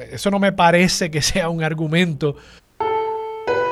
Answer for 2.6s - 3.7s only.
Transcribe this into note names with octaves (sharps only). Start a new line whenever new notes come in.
A4
B4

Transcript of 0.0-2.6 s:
Eso no me parece que sea un argumento